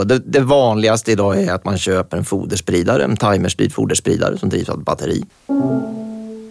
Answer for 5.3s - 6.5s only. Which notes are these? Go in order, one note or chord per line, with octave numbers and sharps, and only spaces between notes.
C#4
C3
A3